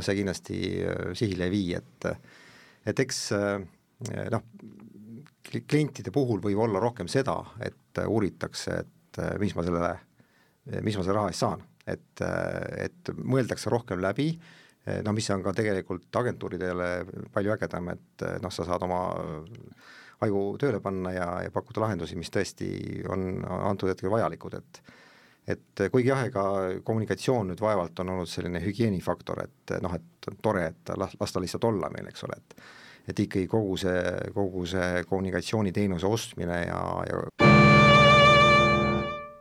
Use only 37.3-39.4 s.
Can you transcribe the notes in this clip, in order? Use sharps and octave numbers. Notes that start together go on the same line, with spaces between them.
D#1 C#2 D5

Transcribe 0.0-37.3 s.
see kindlasti sihile ei vii, et et eks noh, klientide puhul võib olla rohkem seda, et uuritakse, et mis ma sellele mis ma selle raha eest saan, et, et mõeldakse rohkem läbi, no mis on ka tegelikult agentuuridele palju ägedam, et noh, sa saad oma aju tööle panna ja, ja pakkuda lahendusi, mis tõesti on antud hetkel vajalikud, et et kuigi jah, ega kommunikatsioon nüüd vaevalt on olnud selline hügieenifaktor, et noh, et tore, et las, las ta lihtsalt olla meil, eks ole, et et ikkagi kogu see, kogu see kommunikatsiooniteenuse ostmine ja, ja